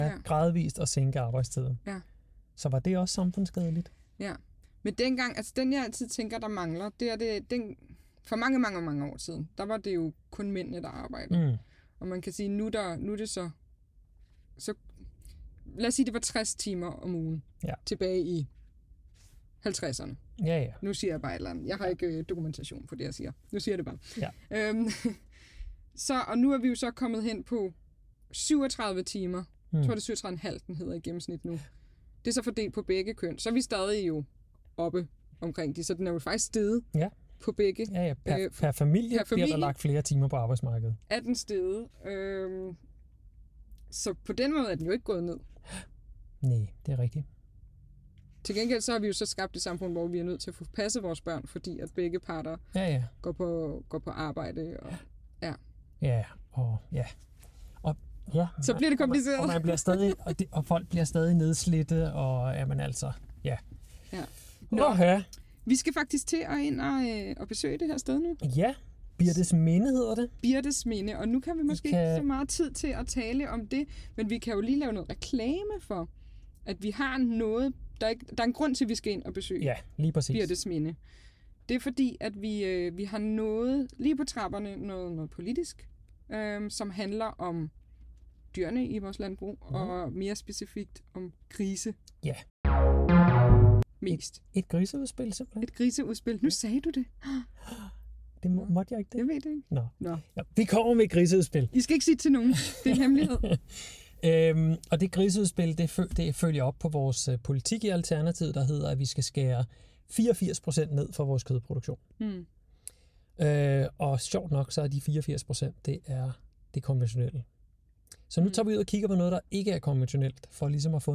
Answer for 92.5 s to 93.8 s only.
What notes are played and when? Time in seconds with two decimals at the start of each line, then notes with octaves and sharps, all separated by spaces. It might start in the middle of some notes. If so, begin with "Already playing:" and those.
92.65 C#2
93.09 F3
93.28 B2
93.50 G#1